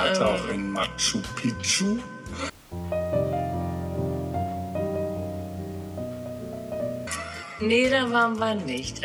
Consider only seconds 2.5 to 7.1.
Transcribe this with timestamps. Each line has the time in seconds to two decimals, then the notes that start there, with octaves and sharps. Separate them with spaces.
2.72 F2
2.92 D#5
3.12 C3 D#3 G3 D5
3.33 F5
3.53 F2
3.94 C3 D#3 G3
4.34 F#2 F5
4.75 D#3 G3 D#5
4.96 D#5
5.16 F#2
5.58 D#3 G3
5.97 B2 D#5
6.26 D#5
6.39 F#3 A3
6.53 E5
6.72 D#5
6.80 B2 D5